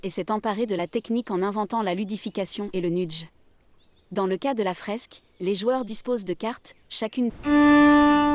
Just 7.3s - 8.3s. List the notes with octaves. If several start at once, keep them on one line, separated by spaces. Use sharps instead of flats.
D4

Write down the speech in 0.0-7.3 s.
et s'est emparé de la technique en inventant la ludification et le nudge. Dans le cas de la fresque, les joueurs disposent de cartes, chacune